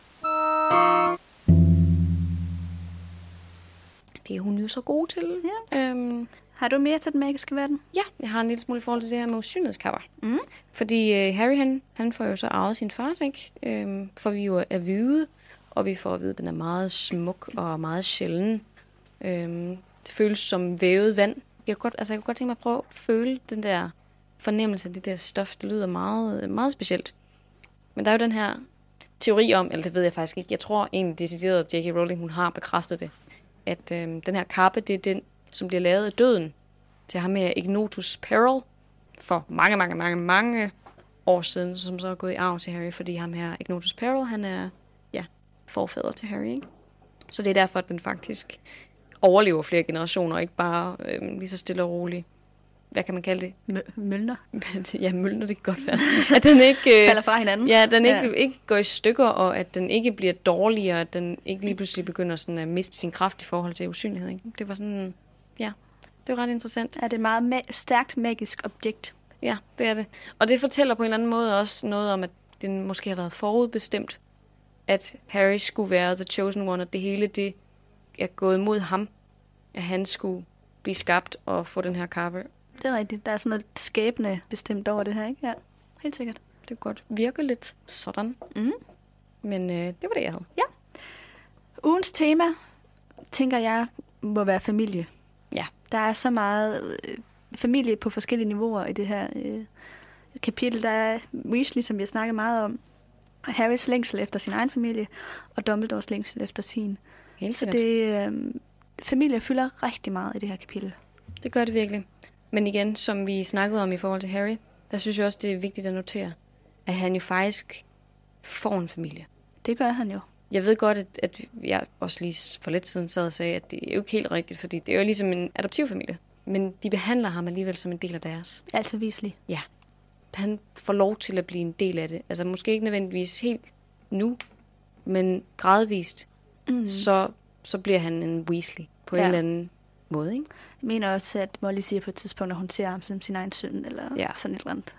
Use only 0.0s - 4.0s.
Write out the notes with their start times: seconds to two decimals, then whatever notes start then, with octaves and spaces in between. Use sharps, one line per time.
0.24 D#4 E6
0.71 F3 F4 C#6
1.48 F2 E3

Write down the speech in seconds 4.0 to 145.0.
Det er hun jo så god til. Ja. Øhm, Har du mere til den magiske verden? ja, jeg har en lille smule i forhold til det her med usynlighedskapper. Mm. Fordi øh, Harry, han, han får jo så arvet sin fars, ikke? Øhm, for vi jo at vide, og vi får at vide, at den er meget smuk og meget sjælden. Øhm, det føles som vævet vand. Jeg kunne godt, altså, jeg kunne godt tænke mig at prøve at føle den der fornemmelse af det der stof. Det lyder meget, meget specielt. Men der er jo den her teori om, eller det ved jeg faktisk ikke, jeg tror egentlig decideret, at J.K. Rowling hun har bekræftet det, at øh, den her kappe, det er den, som bliver lavet af døden til ham med Ignotus Peril for mange, mange, mange, mange år siden, som så er gået i arv til Harry, fordi ham her, Ignotus Peril, han er, ja, forfader til Harry, ikke? Så det er derfor, at den faktisk overlever flere generationer, ikke bare øh, lige så stille og roligt. Hvad kan man kalde det? Mø- Mølner ja, mølner, det kan godt være. At den ikke... øh, falder fra hinanden. Ja, den ikke, Ja. ja. ikke går i stykker, og at den ikke bliver dårligere, at den ikke lige pludselig begynder sådan at miste sin kraft i forhold til usynlighed. Ikke? Det var sådan, ja, det var ret interessant. Er det et meget ma- stærkt magisk objekt? Ja, det er det. Og det fortæller på en eller anden måde også noget om, at den måske har været forudbestemt, at Harry skulle være the chosen one, og det hele det er gået mod ham, at han skulle blive skabt og få den her kappe. Det er rigtigt. Der er sådan noget skæbne bestemt over det her, ikke? Ja, helt sikkert. Det kunne godt virke lidt sådan. Mm. Men øh, det var det, jeg havde. Ugens tema, tænker jeg, må være familie. Ja. Der er så meget øh, familie på forskellige niveauer i det her øh, kapitel. Der er Weasley, som vi har snakket meget om, og Harrys længsel efter sin egen familie, og Dumbledores længsel efter sin. Helt Så sikkert. det, øh, familie fylder rigtig meget i det her kapitel. Det gør det virkelig. Men igen, som vi snakkede om i forhold til Harry, der synes jeg også, det er vigtigt at notere, at han jo faktisk får en familie. Det gør han jo. Jeg ved godt, at, at jeg også lige for lidt siden sad og sagde, at det er jo ikke helt rigtigt, fordi det er jo ligesom en adoptivfamilie. Men de behandler ham alligevel som en del af deres. Altså Weasley. Han får lov til at blive en del af det. Altså måske ikke nødvendigvis helt nu, men gradvist, Mm. så, så bliver han en Weasley på ja. Ja. en eller anden måde, ikke? Jeg mener også, at Molly siger på et tidspunkt, at hun ser ham som sin egen søn, eller Ja. sådan et eller andet.